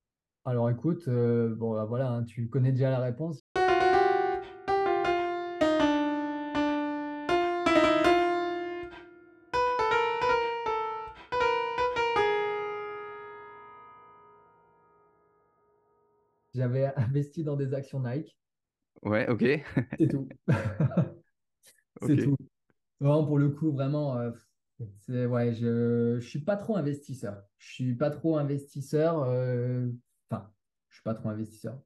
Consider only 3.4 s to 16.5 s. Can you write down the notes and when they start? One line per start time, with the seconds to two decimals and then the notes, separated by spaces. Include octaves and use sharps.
3.56 F#4
3.68 F4
3.80 F#4
3.93 G4
4.68 G4
4.86 F4
5.05 F4
5.61 D#4
5.80 D4
6.55 D4
7.29 F4
7.66 E4
7.75 D#4
7.84 E4
8.04 F4
9.54 B4
9.79 A4
9.91 A#4
10.21 B4
10.29 A#4
10.66 A4
11.32 B4
11.40 A#4
11.78 B4
11.96 A#4
12.16 G#4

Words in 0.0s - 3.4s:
Alors, écoute, euh, bon, bah, voilà, hein, tu connais déjà la réponse.